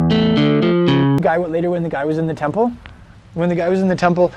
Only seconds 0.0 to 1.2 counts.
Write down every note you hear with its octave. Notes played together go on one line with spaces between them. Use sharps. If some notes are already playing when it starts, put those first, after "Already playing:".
Already playing: E2
A3
D3
F3
C#3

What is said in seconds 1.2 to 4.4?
guy later when the guy was in the temple, when the guy was in the temple